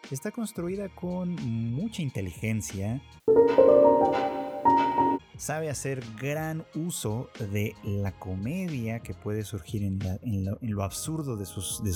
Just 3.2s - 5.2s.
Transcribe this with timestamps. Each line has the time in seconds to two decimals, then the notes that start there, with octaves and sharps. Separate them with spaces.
3.28 A4
3.36 A#4
3.58 C5
3.68 D5
3.84 A#5
4.01 G5
4.65 A#5
4.98 A#5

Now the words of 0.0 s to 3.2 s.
está construida con mucha inteligencia,